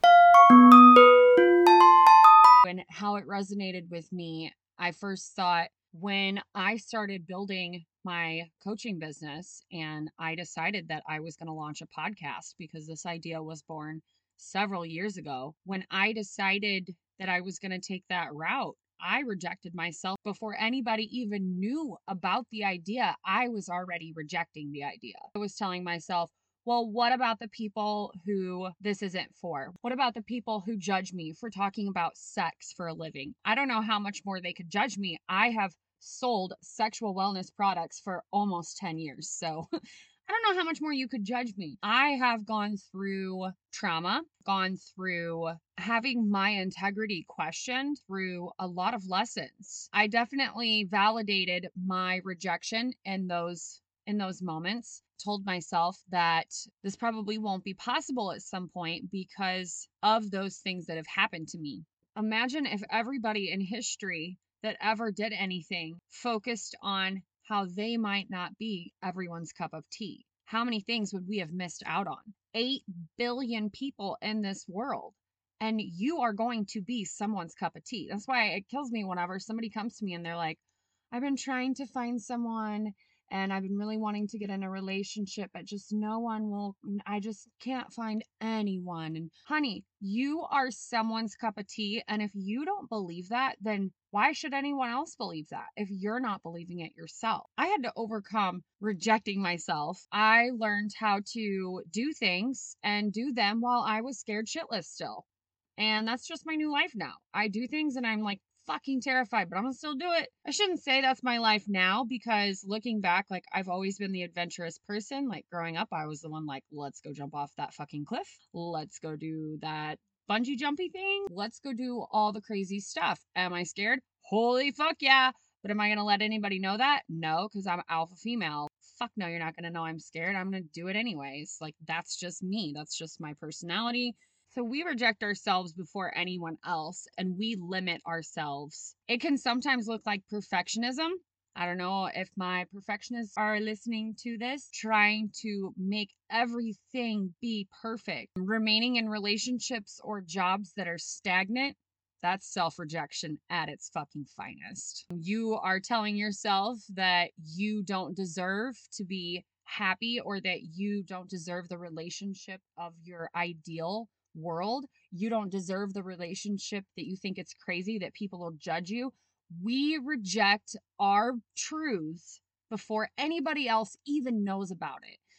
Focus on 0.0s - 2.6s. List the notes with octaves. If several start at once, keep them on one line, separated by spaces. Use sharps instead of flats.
F5
C#6
B3
D#6
B4
F4
A5
C6
A5
D#6
B5